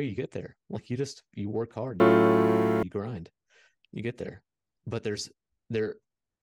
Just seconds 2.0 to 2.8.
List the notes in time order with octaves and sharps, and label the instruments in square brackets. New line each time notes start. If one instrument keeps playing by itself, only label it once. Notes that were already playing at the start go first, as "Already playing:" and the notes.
Already playing: [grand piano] A2 F#3 A3 C#4 F4